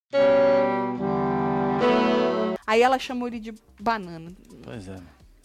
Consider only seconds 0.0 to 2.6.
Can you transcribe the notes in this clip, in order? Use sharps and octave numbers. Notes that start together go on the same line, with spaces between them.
B2 G3 C#4
E2 D3 G3
A2 F#3 A3 B3